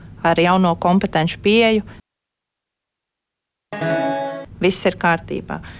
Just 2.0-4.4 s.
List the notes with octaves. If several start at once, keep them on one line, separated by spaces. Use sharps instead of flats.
G#3
E3
C#4